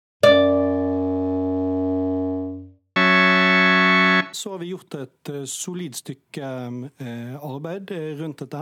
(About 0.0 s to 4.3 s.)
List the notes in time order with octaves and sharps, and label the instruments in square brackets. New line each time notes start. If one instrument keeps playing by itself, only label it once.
[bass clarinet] F#2 [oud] D5
[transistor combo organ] F#3 C#4 E5 A5 C#6